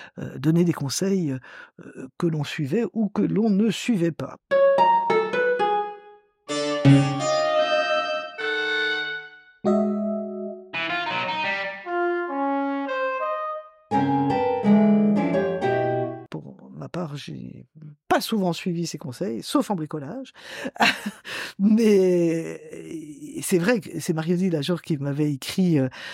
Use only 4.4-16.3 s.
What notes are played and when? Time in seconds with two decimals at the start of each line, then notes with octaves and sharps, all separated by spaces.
4.51 C#5
4.78 A#5
5.10 A4
5.33 B4
5.59 G#4
6.49 D3 D4 A4 D5
6.85 C#3 C#4 D4 G5
7.20 F4 D#5
7.56 E6 G6
8.39 D#3 A4 F#5
9.64 G#3 F#4 D#5 E5
10.74 E3
10.90 F4
11.06 F#3 D#4
11.28 D#4
11.44 G3
11.84 F4
12.28 C#4
12.86 C5
13.19 D#5
13.91 C#3 C4 C#4 A#4 G#5
14.30 A#4 B4 G5 A5
14.63 D3 E3 G#3 A3
15.16 E3 F3 C#4 D4
15.33 F2 G4 C#5
15.61 B2 E4 F#4 G4 F#5 G5